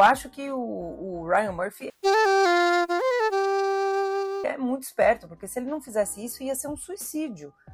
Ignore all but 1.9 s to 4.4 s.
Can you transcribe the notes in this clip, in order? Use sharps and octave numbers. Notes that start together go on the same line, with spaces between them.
G4
A4
G4
F4
F4
C5
B4
A4
G4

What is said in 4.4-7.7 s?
é muito esperto, porque se ele não fizesse isso, ia ser um suicídio